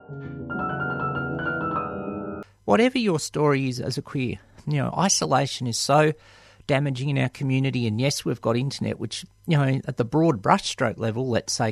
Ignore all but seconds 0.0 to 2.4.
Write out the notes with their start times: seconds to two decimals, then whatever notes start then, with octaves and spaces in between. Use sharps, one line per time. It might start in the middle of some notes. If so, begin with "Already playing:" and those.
Already playing: F6
0.08 C#3
0.24 E2
0.39 E2
0.50 F6
0.55 F#3 E6
0.69 C#3 F#6
0.80 F6
0.85 B3
0.90 F6
1.00 C#3 E6
1.15 E2 F6
1.30 E3
1.39 F#6
1.45 E3 F6
1.60 G#2 E6
1.71 E6
1.76 E3 D#6
1.91 G3
2.06 G#2
2.21 G3